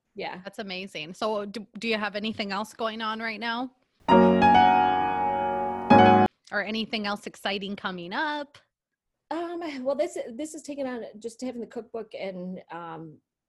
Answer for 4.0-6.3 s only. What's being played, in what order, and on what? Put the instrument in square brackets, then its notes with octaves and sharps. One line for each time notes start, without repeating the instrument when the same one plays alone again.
[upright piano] F#2 F#3 A#3 C#4 A#5
G#5
F#5
G#2 F#3 A#3 C#4 G#5
F#5
G#5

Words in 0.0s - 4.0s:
yeah That's amazing. So, do, do you have anything else going on right now,